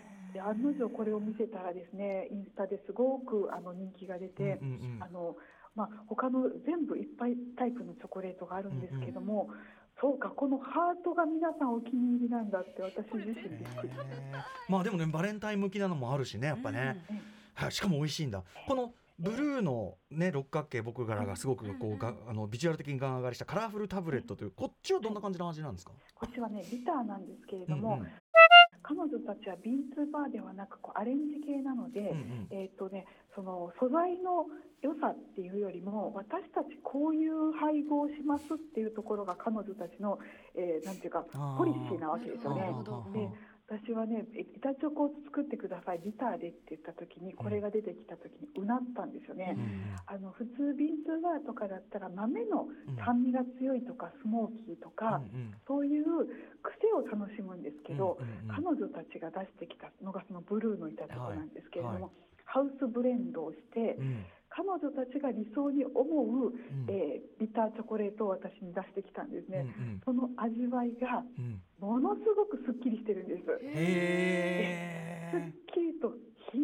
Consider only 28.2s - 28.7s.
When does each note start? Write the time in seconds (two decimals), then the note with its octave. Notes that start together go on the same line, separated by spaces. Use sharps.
28.35 E5
28.50 F5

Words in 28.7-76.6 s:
彼女たちはビーツバーではなくこうアレンジ系なので、うんうん。えーっとね、その素材の良さっていうよりも私たちこういう配合をしますっていうところが彼女たちの、えーなんていうかポリシーなわけですよね。で私はねえ板チョコを作ってくださいビターでって言った時にこれが出てきた時にうなったんですよね。うんあの普通ビーツバーとかだったら豆の酸味が強いとかスモーキーとか、うんうん。そういう癖を楽しむんですけど、うん彼女たちが出してきたのがそのブルーの板チョコなんですけれども、はいはいハウスブレンドをして、うん。彼女たちが理想に思う、ん。えービターチョコレートを私に出してきたんですね、うんうん。その味わいがうん。ものすごくすっきりしてるんです、すへっきりと品